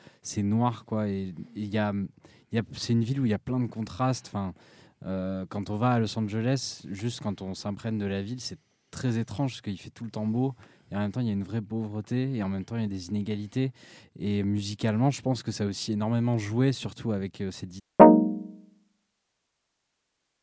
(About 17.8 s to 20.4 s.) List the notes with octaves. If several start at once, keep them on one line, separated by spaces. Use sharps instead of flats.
F#3 G#3 A#3 D#4